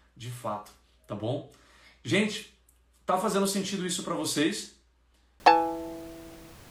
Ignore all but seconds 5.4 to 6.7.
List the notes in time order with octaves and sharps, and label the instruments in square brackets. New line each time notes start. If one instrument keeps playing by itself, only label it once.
[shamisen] E3 G#5 A5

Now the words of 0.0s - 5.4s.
de fato, tá bom? Gente, tá fazendo sentido isso para vocês?